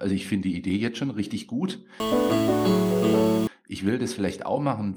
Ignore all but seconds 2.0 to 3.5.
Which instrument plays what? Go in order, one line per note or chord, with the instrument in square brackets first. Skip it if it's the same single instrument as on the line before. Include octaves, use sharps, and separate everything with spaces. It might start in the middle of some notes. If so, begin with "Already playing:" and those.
Already playing: [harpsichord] A2 A3
[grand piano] B3 D4
[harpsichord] A2 [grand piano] C#4 E4
[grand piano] D4 F#4
[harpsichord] F#3 [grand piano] E4 G#4
[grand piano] G#4 B4
[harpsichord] A2
[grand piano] A4 C#5